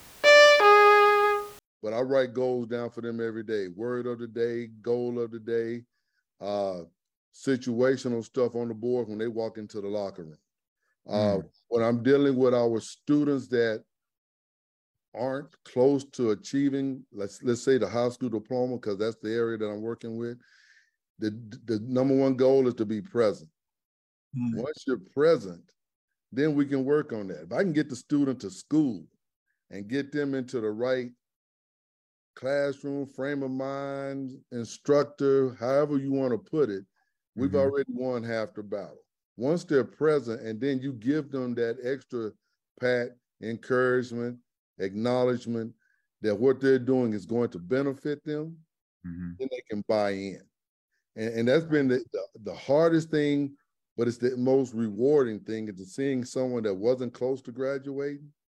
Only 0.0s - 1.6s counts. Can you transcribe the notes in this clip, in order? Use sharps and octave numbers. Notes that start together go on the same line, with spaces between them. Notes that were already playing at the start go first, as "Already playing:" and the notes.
D5
G#4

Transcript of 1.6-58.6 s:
but I write goals down for them every day. Word of the day, goal of the day, uh, situational stuff on the board when they walk into the locker room. Uh, mm. When I'm dealing with our students that aren't close to achieving, let's let's say the high school diploma, because that's the area that I'm working with. The the number one goal is to be present. Mm-hmm. Once you're present, then we can work on that. If I can get the student to school and get them into the right classroom, frame of mind, instructor, however you want to put it, we've mm-hmm. already won half the battle. Once they're present, and then you give them that extra pat, encouragement, acknowledgement that what they're doing is going to benefit them, mm-hmm. then they can buy in. And, and that's been the, the, the hardest thing but it's the most rewarding thing is seeing someone that wasn't close to graduating